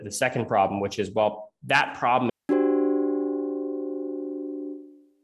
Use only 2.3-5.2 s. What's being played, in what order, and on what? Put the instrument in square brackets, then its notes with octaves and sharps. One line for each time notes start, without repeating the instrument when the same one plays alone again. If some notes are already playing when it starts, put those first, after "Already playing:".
[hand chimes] D4 F#4 G4 C5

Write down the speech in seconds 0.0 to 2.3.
the second problem, which is, well, that problem